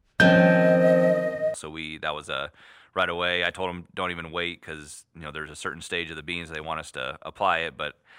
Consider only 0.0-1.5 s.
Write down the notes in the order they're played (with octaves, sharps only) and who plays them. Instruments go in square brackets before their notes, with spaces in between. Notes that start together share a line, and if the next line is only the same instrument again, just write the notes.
[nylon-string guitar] D#3 C#4 A#4 [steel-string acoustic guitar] F3 C4 [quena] D#5 [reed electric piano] G6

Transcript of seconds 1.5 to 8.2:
So we that was a right away. I told them don't even wait because you know there's a certain stage of the beans they want us to apply it, but